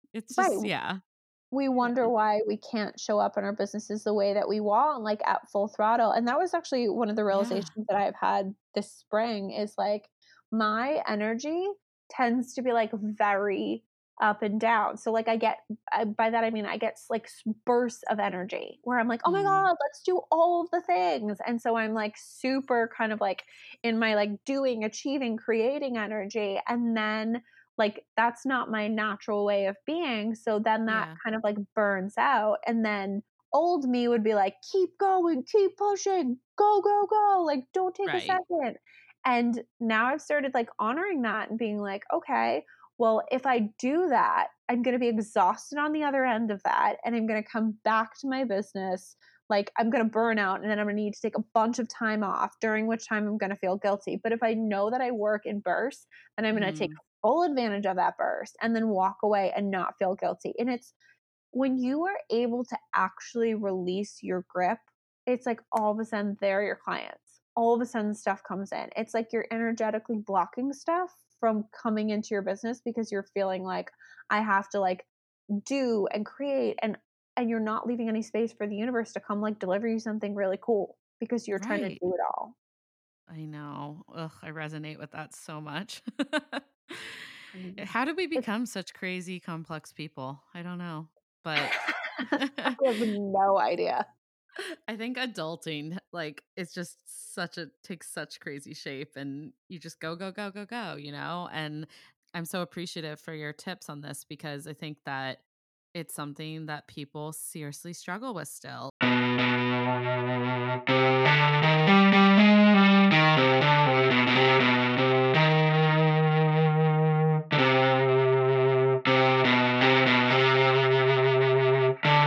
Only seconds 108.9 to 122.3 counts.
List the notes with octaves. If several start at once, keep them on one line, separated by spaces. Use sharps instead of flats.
B2
B2
C3
D3
D#3
G3
G3
G#3
G3
D#3
C3
D3
C3
B2
B2
C3
B2
C3
D#3
D3
C3
C3
B2
C3
B2
C3
D3